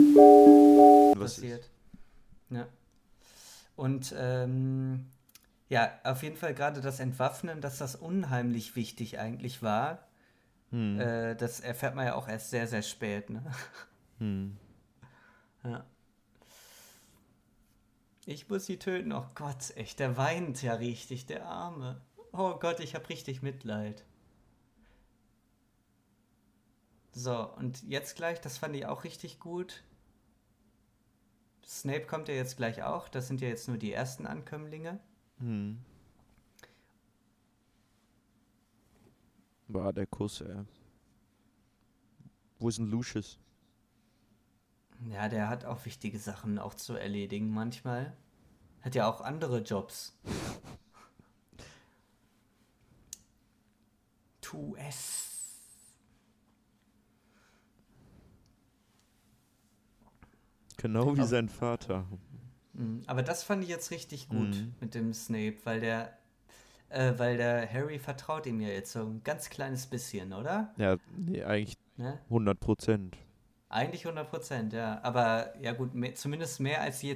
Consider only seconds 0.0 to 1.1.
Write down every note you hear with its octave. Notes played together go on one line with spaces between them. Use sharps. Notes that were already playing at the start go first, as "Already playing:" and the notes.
Already playing: D4
G#4 D5 F#5
D4
G#4 D5 F#5